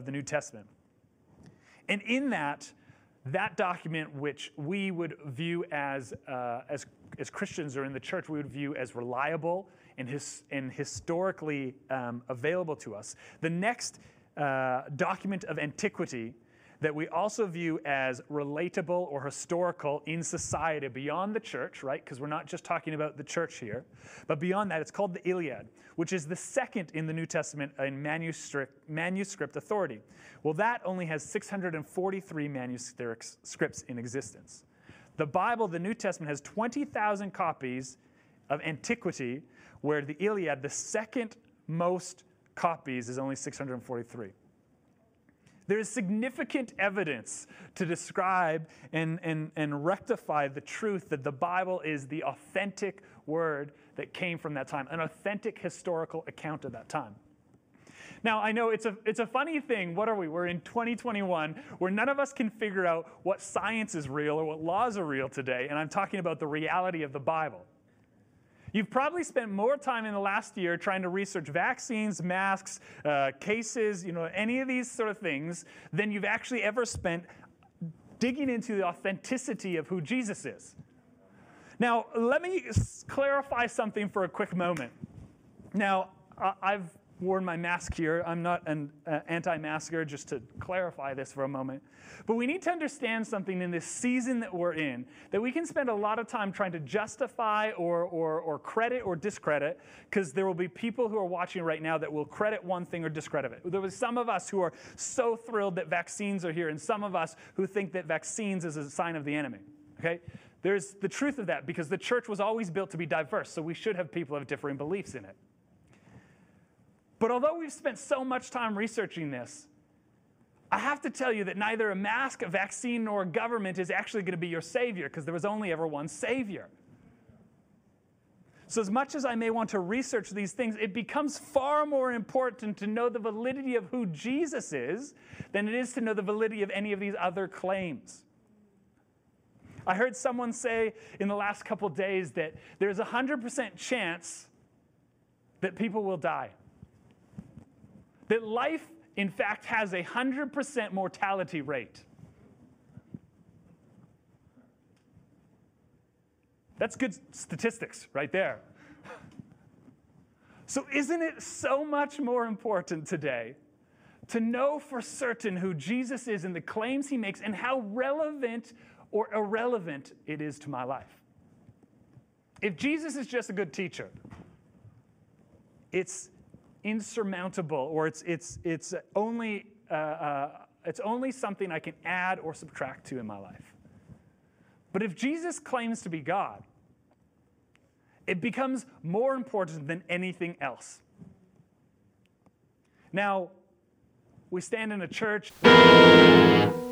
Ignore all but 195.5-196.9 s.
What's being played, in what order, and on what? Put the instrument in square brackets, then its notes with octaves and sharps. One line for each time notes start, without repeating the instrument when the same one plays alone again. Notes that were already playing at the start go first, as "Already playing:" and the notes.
[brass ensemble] F2 E3 [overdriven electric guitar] G#2 G#3 [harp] B3 [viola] A#4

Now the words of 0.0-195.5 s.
the New Testament. And in that, that document, which we would view as, uh, as, as Christians or in the church, we would view as reliable and, his, and historically um, available to us. The next uh, document of antiquity that we also view as relatable or historical in society beyond the church, right? Because we're not just talking about the church here. But beyond that, it's called the Iliad, which is the second in the New Testament in manuscript, manuscript authority. Well, that only has 643 manuscripts scripts in existence. The Bible, the New Testament, has 20,000 copies of antiquity, where the Iliad, the second most copies, is only 643. There is significant evidence to describe and, and, and rectify the truth that the Bible is the authentic word that came from that time, an authentic historical account of that time. Now, I know it's a, it's a funny thing. What are we? We're in 2021 where none of us can figure out what science is real or what laws are real today, and I'm talking about the reality of the Bible. You've probably spent more time in the last year trying to research vaccines, masks, uh, cases, you know, any of these sort of things than you've actually ever spent digging into the authenticity of who Jesus is. Now, let me clarify something for a quick moment. Now, I've worn my mask here. I'm not an uh, anti masker, just to clarify this for a moment. But we need to understand something in this season that we're in that we can spend a lot of time trying to justify or, or, or credit or discredit, because there will be people who are watching right now that will credit one thing or discredit it. There was some of us who are so thrilled that vaccines are here, and some of us who think that vaccines is a sign of the enemy. Okay? There's the truth of that because the church was always built to be diverse, so we should have people of differing beliefs in it. But although we've spent so much time researching this, I have to tell you that neither a mask, a vaccine, nor a government is actually going to be your savior because there was only ever one savior. So, as much as I may want to research these things, it becomes far more important to know the validity of who Jesus is than it is to know the validity of any of these other claims. I heard someone say in the last couple days that there's a 100% chance that people will die. That life, in fact, has a 100% mortality rate. That's good statistics right there. So, isn't it so much more important today to know for certain who Jesus is and the claims he makes and how relevant or irrelevant it is to my life? If Jesus is just a good teacher, it's insurmountable or it's, it's, it's, only, uh, uh, it's only something I can add or subtract to in my life. But if Jesus claims to be God, it becomes more important than anything else. Now, we stand in a church,